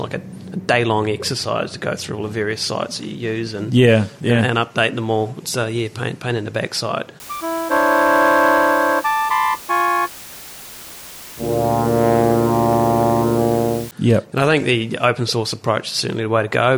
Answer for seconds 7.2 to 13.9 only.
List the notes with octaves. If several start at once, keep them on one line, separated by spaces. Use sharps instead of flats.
D6
E4
D4 E4 C5 C#5
A5 D6
A5 B5 C6 D6
F4 G#5 C#6
D2 A#2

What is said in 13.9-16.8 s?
Yeah, and I think the open source approach is certainly the way to go.